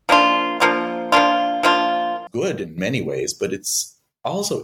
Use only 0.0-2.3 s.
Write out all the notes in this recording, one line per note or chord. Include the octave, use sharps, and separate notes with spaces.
F3 A#3 D4 F4
F3 A#3 D4 F4
F3 A#3 D4 F4
F3 A#3 D4 F4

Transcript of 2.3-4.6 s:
good in many ways. But it's also